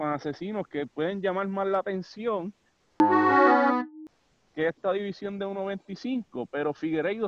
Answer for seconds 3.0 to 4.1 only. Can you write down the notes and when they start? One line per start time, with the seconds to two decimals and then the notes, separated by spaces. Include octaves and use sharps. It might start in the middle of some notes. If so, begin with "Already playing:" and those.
Already playing: G#2 D#4
3.10 F#4
3.28 C#4
3.45 B3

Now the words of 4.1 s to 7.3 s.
que esta división de 1.25, pero Figueiredo